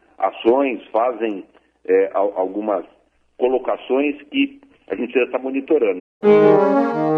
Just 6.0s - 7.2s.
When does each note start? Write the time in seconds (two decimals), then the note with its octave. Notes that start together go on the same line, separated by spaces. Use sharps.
6.23 D#3 G#3
6.41 G3
6.59 C#4
6.76 A#3
6.93 D#3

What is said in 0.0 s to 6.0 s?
ações, fazem é, algumas colocações que a gente precisa estar monitorando.